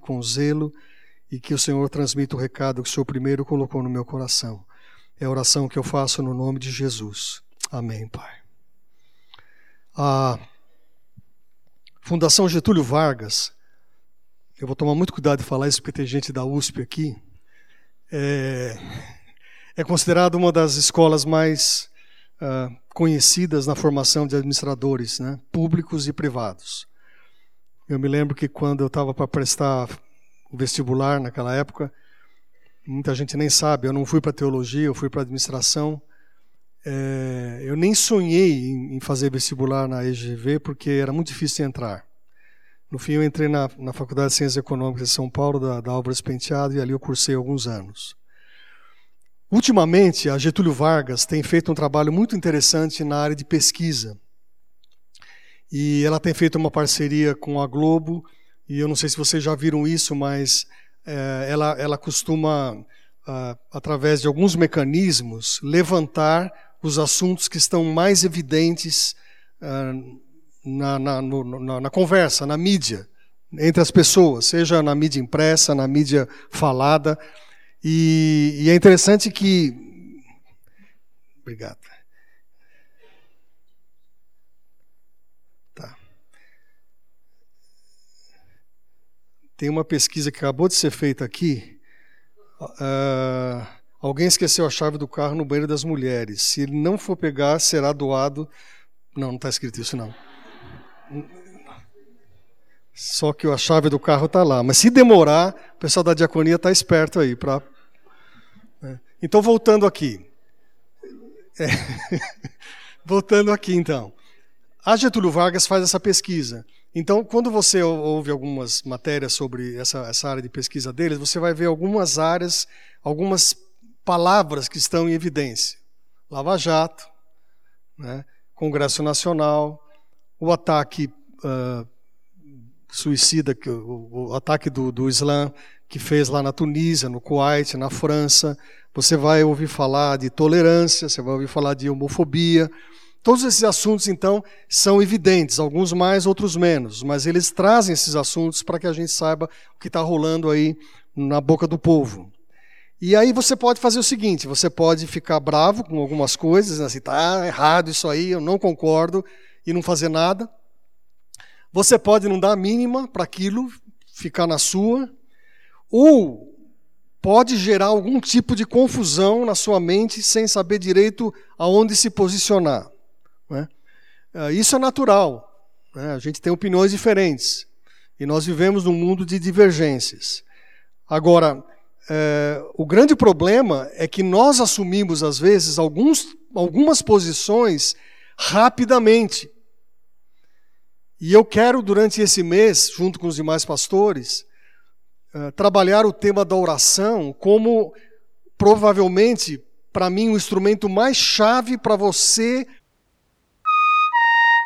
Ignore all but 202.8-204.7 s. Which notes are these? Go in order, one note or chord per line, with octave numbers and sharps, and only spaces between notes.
D#6
A#5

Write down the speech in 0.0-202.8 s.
com zelo, e que o Senhor transmita o recado que o Senhor primeiro colocou no meu coração. É a oração que eu faço no nome de Jesus. Amém, Pai. A Fundação Getúlio Vargas, eu vou tomar muito cuidado de falar isso porque tem gente da USP aqui, é é considerado uma das escolas mais uh, conhecidas na formação de administradores, né, públicos e privados. Eu me lembro que quando eu estava para prestar o vestibular naquela época, muita gente nem sabe, eu não fui para teologia, eu fui para administração. É, eu nem sonhei em, fazer vestibular na EGV porque era muito difícil entrar. No fim, eu entrei na, na Faculdade de Ciências Econômicas de São Paulo, da, da Álvares Penteado, e ali eu cursei alguns anos. Ultimamente, a Getúlio Vargas tem feito um trabalho muito interessante na área de pesquisa. E ela tem feito uma parceria com a Globo, e eu não sei se vocês já viram isso, mas é, ela, ela costuma, ah, através de alguns mecanismos, levantar os assuntos que estão mais evidentes ah, na, na, no, na, na conversa, na mídia, entre as pessoas, seja na mídia impressa, na mídia falada. E, e é interessante que. Obrigado. Tá. Tem uma pesquisa que acabou de ser feita aqui. Uh, alguém esqueceu a chave do carro no banheiro das mulheres. Se ele não for pegar, será doado. Não, não está escrito isso não. Só que a chave do carro está lá. Mas se demorar, o pessoal da diaconia está esperto aí para então, voltando aqui. É. voltando aqui, então. A Getúlio Vargas faz essa pesquisa. Então, quando você ouve algumas matérias sobre essa, essa área de pesquisa deles, você vai ver algumas áreas, algumas palavras que estão em evidência. Lava Jato, né? Congresso Nacional, o ataque uh, suicida, o, o ataque do, do Islã que fez lá na Tunísia, no Kuwait, na França. Você vai ouvir falar de tolerância, você vai ouvir falar de homofobia. Todos esses assuntos, então, são evidentes, alguns mais, outros menos, mas eles trazem esses assuntos para que a gente saiba o que está rolando aí na boca do povo. E aí você pode fazer o seguinte: você pode ficar bravo com algumas coisas, assim, tá errado isso aí, eu não concordo, e não fazer nada. Você pode não dar a mínima para aquilo, ficar na sua, ou pode gerar algum tipo de confusão na sua mente sem saber direito aonde se posicionar. Né? É, isso é natural. Né? A gente tem opiniões diferentes e nós vivemos num mundo de divergências. Agora, é, o grande problema é que nós assumimos, às vezes, alguns, algumas posições rapidamente. E eu quero, durante esse mês, junto com os demais pastores, é, trabalhar o tema da oração como, provavelmente, para mim, o instrumento mais chave para você